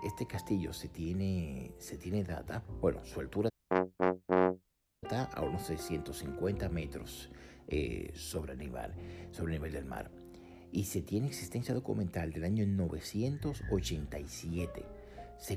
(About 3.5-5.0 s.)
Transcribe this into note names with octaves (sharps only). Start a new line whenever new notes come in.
F#2
F#2
F#2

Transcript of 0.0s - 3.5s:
este castillo se tiene, se tiene data, bueno, su altura